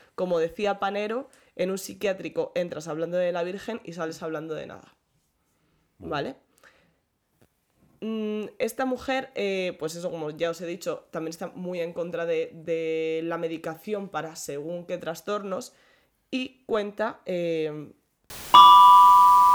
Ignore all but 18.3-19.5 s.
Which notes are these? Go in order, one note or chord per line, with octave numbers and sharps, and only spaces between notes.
B5 D6